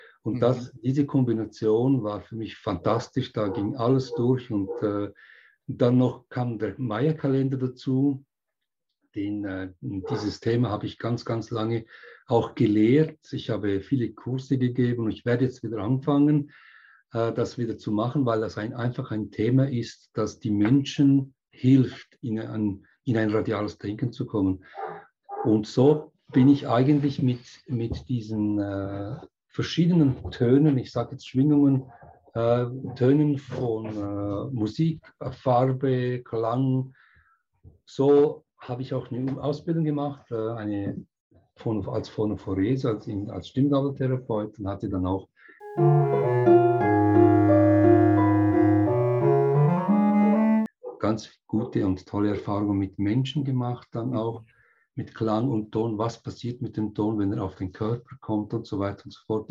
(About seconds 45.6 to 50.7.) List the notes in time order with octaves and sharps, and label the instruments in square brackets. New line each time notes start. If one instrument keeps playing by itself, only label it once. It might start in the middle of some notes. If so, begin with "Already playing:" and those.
Already playing: [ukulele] G#4
[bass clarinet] D3 [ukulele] F4
[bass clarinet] C#3
[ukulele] B4
[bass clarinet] B2
[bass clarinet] B2 [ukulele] F4
[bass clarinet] G#2 [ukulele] G#4
[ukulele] F4
D5
F4
B4
[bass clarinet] G#2 [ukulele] F4
[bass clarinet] B2 [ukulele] D5
[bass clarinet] C#3 [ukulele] F4
[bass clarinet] D3 [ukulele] B4
[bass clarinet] F3
F#3
[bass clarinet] G#3 [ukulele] D4
[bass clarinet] G#3
[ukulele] A4
[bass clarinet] A3